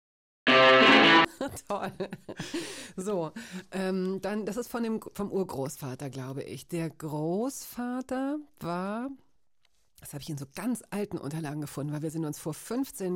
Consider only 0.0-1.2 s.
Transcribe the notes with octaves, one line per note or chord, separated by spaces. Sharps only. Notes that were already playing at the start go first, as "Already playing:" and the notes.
C3
C#3 A3
E3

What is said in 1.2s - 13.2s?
Toll. So, ähm, dann, das ist von dem, vom Urgroßvater, glaube ich. Der Großvater war das habe ich in so ganz alten Unterlagen gefunden, weil wir sind uns vor 15